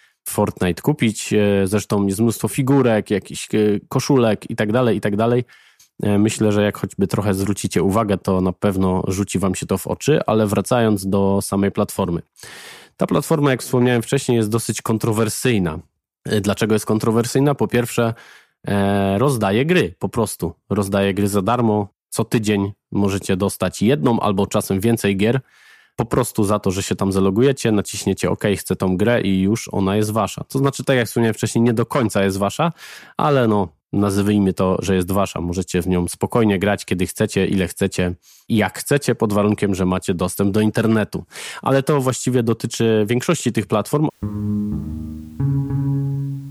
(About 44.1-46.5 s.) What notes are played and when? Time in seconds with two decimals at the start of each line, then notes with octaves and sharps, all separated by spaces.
44.23 G#2
44.72 D#2
45.40 C#3
45.70 C#3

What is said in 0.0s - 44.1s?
Fortnite kupić. E, zresztą jest mnóstwo figurek, jakichś e, koszulek i tak dalej, i tak dalej. Myślę, że jak choćby trochę zwrócicie uwagę, to na pewno rzuci wam się to w oczy, ale wracając do samej platformy. Ta platforma, jak wspomniałem wcześniej, jest dosyć kontrowersyjna. Dlaczego jest kontrowersyjna? Po pierwsze, rozdaje gry po prostu. Rozdaje gry za darmo. Co tydzień możecie dostać jedną albo czasem więcej gier. Po prostu za to, że się tam zalogujecie, naciśniecie OK, chcę tą grę i już ona jest wasza. To znaczy, tak jak wspomniałem wcześniej, nie do końca jest wasza, ale no, nazwijmy to, że jest wasza. Możecie w nią spokojnie grać, kiedy chcecie, ile chcecie i jak chcecie, pod warunkiem, że macie dostęp do internetu. Ale to właściwie dotyczy większości tych platform.